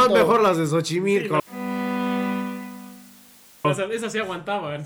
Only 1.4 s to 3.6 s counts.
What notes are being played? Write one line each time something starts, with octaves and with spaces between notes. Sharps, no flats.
G3 B3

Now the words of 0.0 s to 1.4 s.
más mejor las de Sí, Xochimilco.